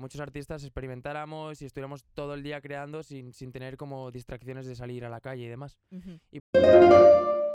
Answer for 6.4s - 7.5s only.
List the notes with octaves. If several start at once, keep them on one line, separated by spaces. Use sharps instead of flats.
C5
D#5
F4
F5
D5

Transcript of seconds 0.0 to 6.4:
muchos artistas experimentáramos y estuviéramos todo el día creando sin, sin tener como distracciones de salir a la calle y demás. Y